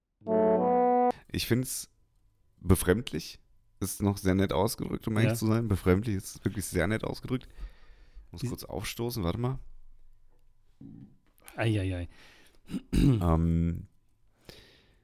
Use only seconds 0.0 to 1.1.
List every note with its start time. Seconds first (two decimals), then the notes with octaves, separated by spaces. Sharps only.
0.24 G#2 F#3 A3
0.55 B3